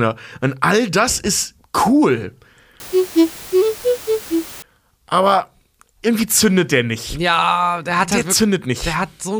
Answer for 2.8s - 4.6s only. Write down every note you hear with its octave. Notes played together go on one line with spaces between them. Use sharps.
F#4
E4
F#4
A4
B4
A4
E4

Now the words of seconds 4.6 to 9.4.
Aber irgendwie zündet der nicht. Ja, der hat Der halt wirklich- zündet nicht. Der hat so